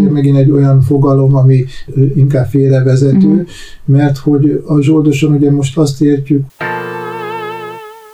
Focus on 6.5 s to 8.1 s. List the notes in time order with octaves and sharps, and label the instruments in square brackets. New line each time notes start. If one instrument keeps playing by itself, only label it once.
[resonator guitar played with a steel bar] B2 F3 A#3 [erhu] A4